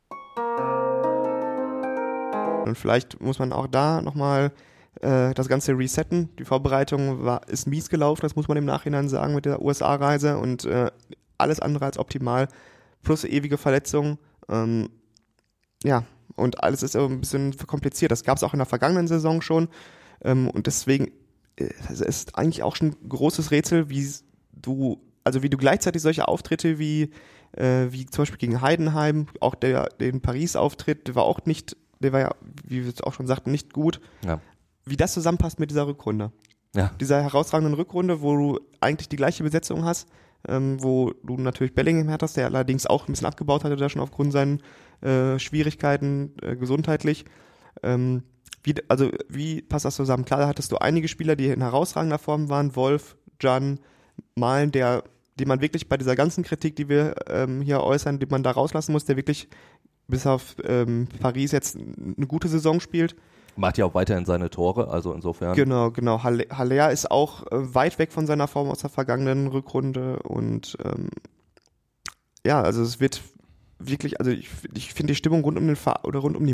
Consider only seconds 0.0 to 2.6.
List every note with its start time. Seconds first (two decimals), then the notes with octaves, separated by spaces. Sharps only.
0.11 C#6
0.37 A#3
0.57 C3
1.03 D#4
1.24 A4
1.42 A4
1.57 C4
1.83 G5
1.97 A#4
2.33 G#3
2.45 E3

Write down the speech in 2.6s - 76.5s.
Und vielleicht muss man auch da nochmal äh, das Ganze resetten. Die Vorbereitung war, ist mies gelaufen, das muss man im Nachhinein sagen mit der USA-Reise und äh, alles andere als optimal. Plus ewige Verletzungen. Ähm, ja, und alles ist ein bisschen kompliziert. Das gab es auch in der vergangenen Saison schon. Ähm, und deswegen äh, es ist eigentlich auch schon ein großes Rätsel, wie du, also wie du gleichzeitig solche Auftritte wie, äh, wie zum Beispiel gegen Heidenheim, auch der, den Paris-Auftritt, der war auch nicht, der war ja, wie wir es auch schon sagten, nicht gut, Ja. wie das zusammenpasst mit dieser Rückrunde. Ja. Dieser herausragenden Rückrunde, wo du eigentlich die gleiche Besetzung hast, ähm, wo du natürlich Bellingham hattest, der allerdings auch ein bisschen abgebaut hatte, da schon aufgrund seinen äh, Schwierigkeiten äh, gesundheitlich. Ähm, wie, also wie passt das zusammen? Klar, da hattest du einige Spieler, die in herausragender Form waren, Wolf, Jan, Malen, der, die man wirklich bei dieser ganzen Kritik, die wir ähm, hier äußern, die man da rauslassen muss, der wirklich bis auf ähm, Paris jetzt eine gute Saison spielt. Macht ja auch weiterhin seine Tore, also insofern. Genau, genau. Halle- Haller ist auch äh, weit weg von seiner Form aus der vergangenen Rückrunde und ähm, ja, also es wird wirklich, also ich, ich finde die Stimmung rund um den Ver oder rund um die